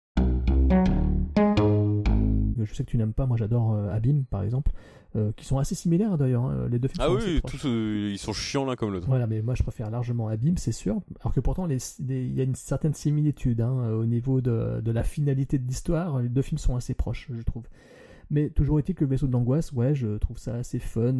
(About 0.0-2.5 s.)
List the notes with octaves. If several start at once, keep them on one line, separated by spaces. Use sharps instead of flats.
B1
C2
F#3
D1
G#3
G#2
G#1